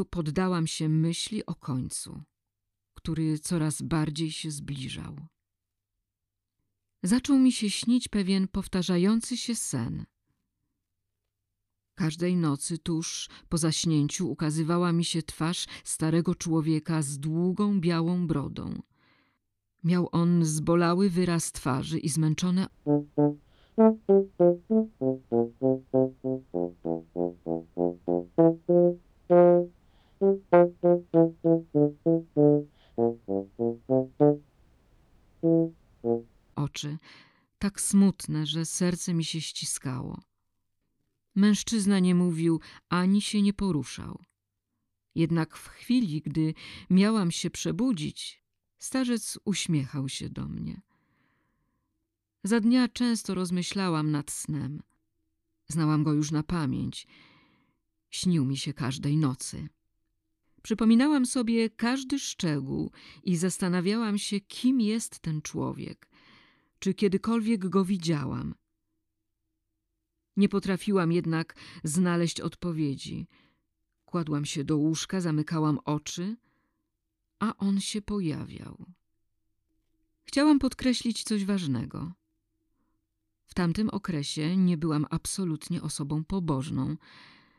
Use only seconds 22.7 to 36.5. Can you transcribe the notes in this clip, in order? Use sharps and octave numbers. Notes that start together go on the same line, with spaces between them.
D3
D3
A3
G3
F3
A3
C3
A#2
C3
C3
C3
F2
E2
F2
E2
F2
F2
E3
F3
F3
G3
F3
F3
E3
E3
D3
E3
D3
A#2
G2
A#2
C3
D3
E3
A#2